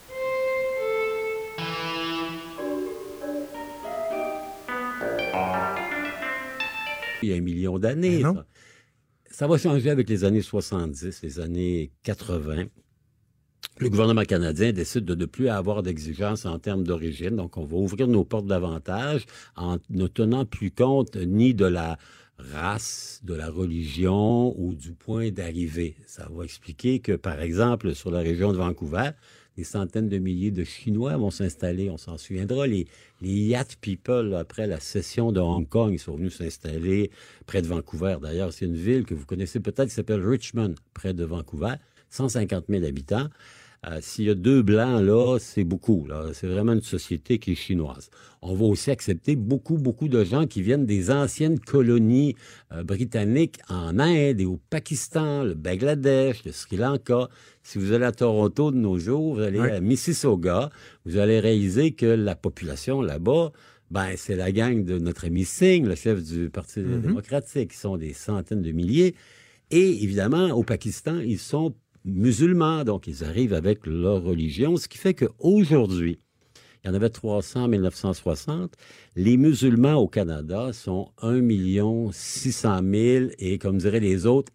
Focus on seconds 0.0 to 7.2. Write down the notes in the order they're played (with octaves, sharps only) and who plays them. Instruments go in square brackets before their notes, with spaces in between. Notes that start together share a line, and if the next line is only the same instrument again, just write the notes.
[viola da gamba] C5
A4
[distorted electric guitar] E3
[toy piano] D4 F#4 G4 A#4 D5 C6
G4 A4
D4 C#5 D5 E6
[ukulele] A#4
G#4 E5 F5
D#4 G4 D5
[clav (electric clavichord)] B3
A#1
G5
F#2
G3
F4
D4
E5
C4
A5
D5
A#4